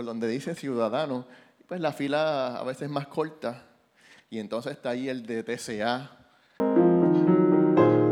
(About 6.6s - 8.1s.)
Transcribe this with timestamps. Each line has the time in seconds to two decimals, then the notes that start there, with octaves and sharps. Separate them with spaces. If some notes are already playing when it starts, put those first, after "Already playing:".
Already playing: G#3 C4 A#4
6.76 F3
7.02 D#3
7.27 F#3
7.52 D#3
7.77 A#2 G#4 C5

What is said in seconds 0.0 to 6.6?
donde dice ciudadano. Pues la fila a veces es más corta. Y entonces está ahí el de TCA